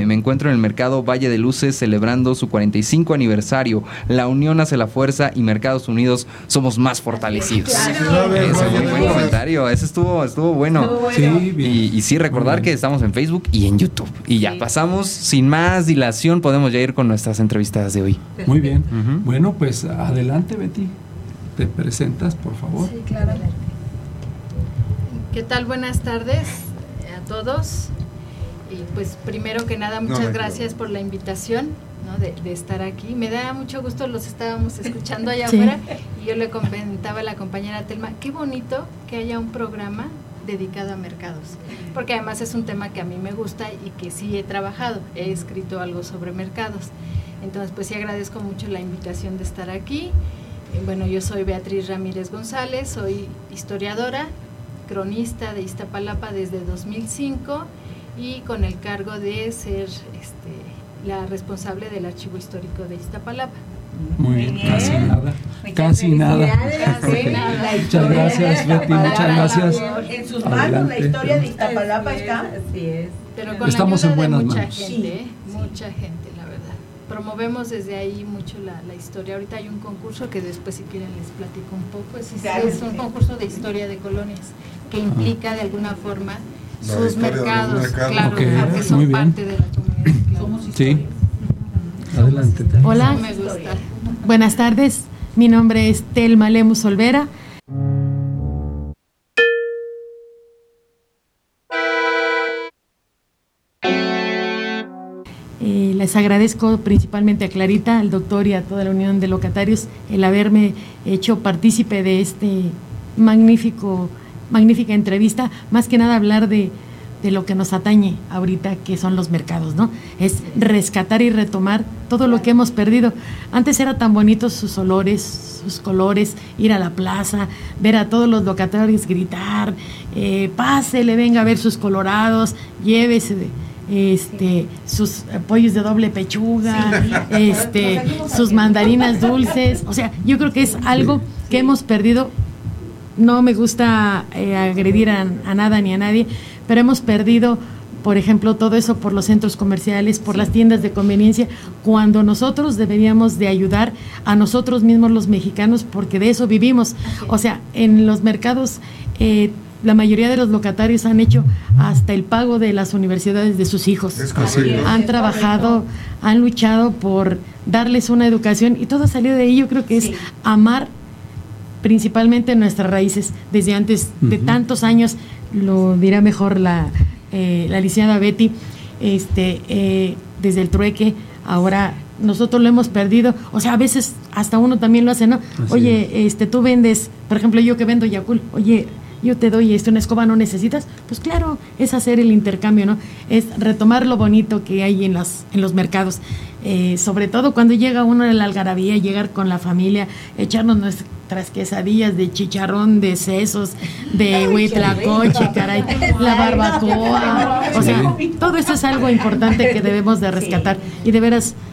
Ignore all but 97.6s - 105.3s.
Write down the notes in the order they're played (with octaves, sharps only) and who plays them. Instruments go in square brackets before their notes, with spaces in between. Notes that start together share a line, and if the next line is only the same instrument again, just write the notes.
[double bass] G#2 C#3
D2
[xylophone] A#4 A6 D#7
[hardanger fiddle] E4 [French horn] A#4 [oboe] B4 [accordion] E5 G5
[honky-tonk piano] F#3 C4 F#4 [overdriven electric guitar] A3